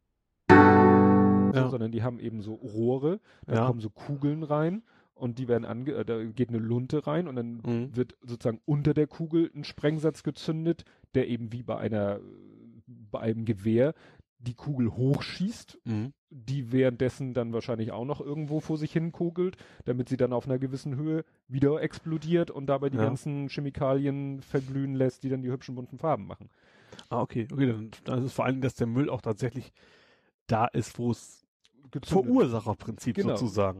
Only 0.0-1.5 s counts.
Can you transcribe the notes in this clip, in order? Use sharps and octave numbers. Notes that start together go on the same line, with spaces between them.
G2 B2 F#4 A4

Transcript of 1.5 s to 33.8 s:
so, Ja. sondern die haben eben so Rohre, da Ja. kommen so Kugeln rein und die werden ange, äh, da geht eine Lunte rein und dann Mhm. wird sozusagen unter der Kugel ein Sprengsatz gezündet, der eben wie bei einer, äh, bei einem Gewehr die Kugel hochschießt Mhm. Die währenddessen dann wahrscheinlich auch noch irgendwo vor sich hin kugelt, damit sie dann auf einer gewissen Höhe wieder explodiert und dabei die Ja. ganzen Chemikalien verglühen lässt, die dann die hübschen bunten Farben machen. Ah, okay. Okay, dann, dann ist es vor allen Dingen, dass der Müll auch tatsächlich da ist, wo es Gezündet. Verursacherprinzip Genau, sozusagen.